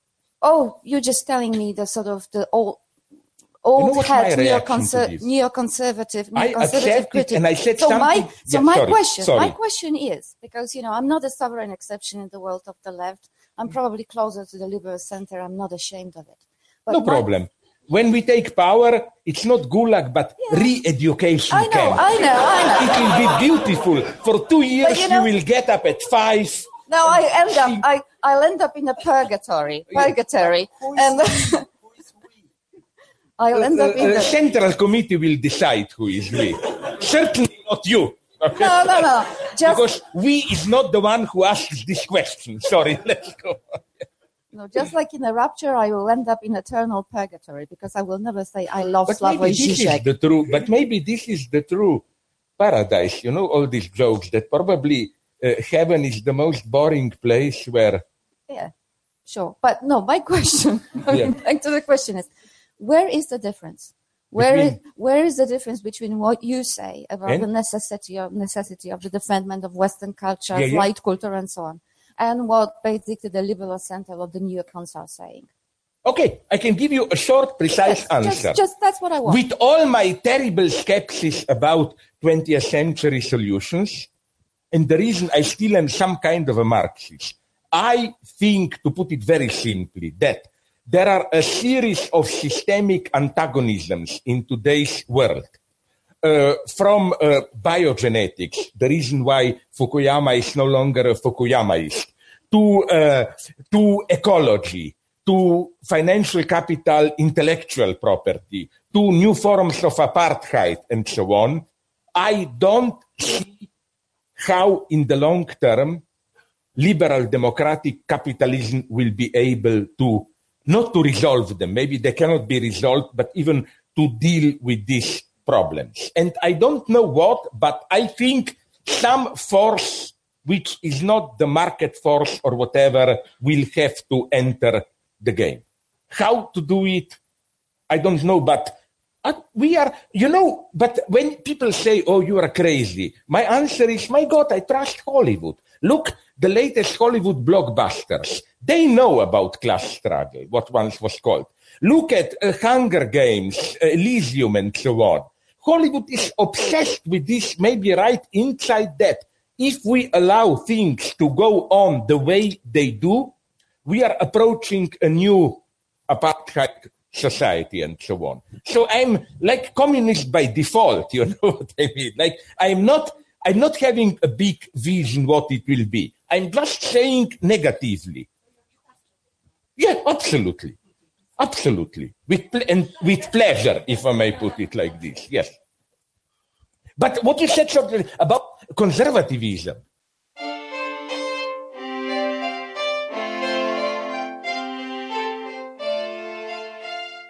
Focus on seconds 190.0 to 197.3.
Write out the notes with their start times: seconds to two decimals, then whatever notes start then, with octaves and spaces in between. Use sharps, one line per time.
190.38 D4 A4 F5
190.72 C5
191.06 C5
191.73 C4 G4
192.07 D5
192.41 F5
192.75 D5
193.09 A3 C4 F4
193.42 C5
193.76 D5
194.10 G5
194.44 C4 G4 F5
194.77 C5
195.12 A4
195.45 C5
195.79 A3 F4 A4 D5
196.47 F5
196.81 F5